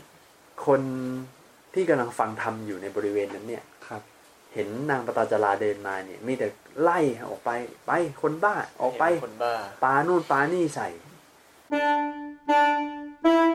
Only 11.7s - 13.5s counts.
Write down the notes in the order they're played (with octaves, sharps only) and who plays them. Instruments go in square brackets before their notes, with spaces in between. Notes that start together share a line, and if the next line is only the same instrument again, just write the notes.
[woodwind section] D4
D4
E4